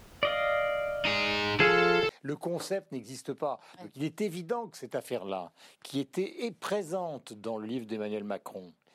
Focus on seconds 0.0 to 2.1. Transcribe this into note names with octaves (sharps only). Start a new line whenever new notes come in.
D5 D#5 F5
D#4 G#4
F3 G#4 A4 F5 A5